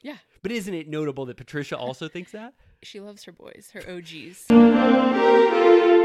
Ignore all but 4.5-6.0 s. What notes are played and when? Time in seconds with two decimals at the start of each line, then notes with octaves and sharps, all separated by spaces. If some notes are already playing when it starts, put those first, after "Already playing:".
Already playing: A#3 D4
4.74 C4
5.13 G4 A#4
5.52 F4 A4